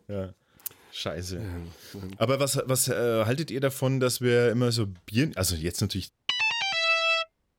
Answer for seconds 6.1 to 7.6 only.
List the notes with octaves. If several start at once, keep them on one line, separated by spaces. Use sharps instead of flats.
B5
A5
A#5
G5
E5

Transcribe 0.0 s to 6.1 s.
Ja. Scheiße. Aber was, was äh, haltet ihr davon, dass wir immer so Bier, also jetzt natürlich